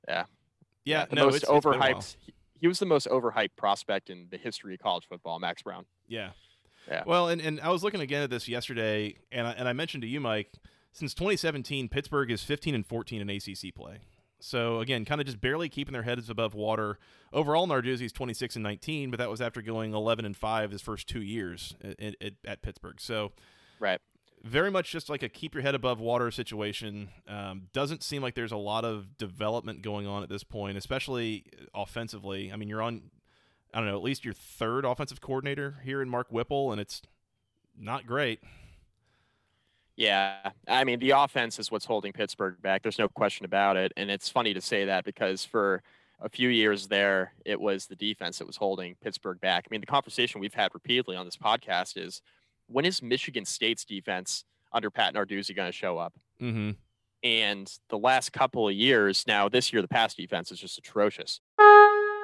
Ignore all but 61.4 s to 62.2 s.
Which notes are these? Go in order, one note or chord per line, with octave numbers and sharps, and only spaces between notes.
G#4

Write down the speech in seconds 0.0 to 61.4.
Yeah. Yeah. The no, most it's, overhyped. It's he, he was the most overhyped prospect in the history of college football. Max Browne. Yeah. Yeah. Well, and, and I was looking again at this yesterday, and I, and I mentioned to you, Mike, since 2017, Pittsburgh is 15 and 14 in ACC play. So again, kind of just barely keeping their heads above water. Overall, Narduzzi is 26 and 19, but that was after going 11 and 5 his first two years at, at, at Pittsburgh. So, right, very much just like a keep your head above water situation. Um, doesn't seem like there's a lot of development going on at this point, especially offensively. I mean, you're on, I don't know, at least your third offensive coordinator here in Mark Whipple, and it's not great. Yeah, I mean the offense is what's holding Pittsburgh back. There's no question about it, and it's funny to say that because for a few years there, it was the defense that was holding Pittsburgh back. I mean, the conversation we've had repeatedly on this podcast is when is Michigan State's defense under Pat Narduzzi going to show up? Mm-hmm. And the last couple of years, now this year the pass defense is just atrocious,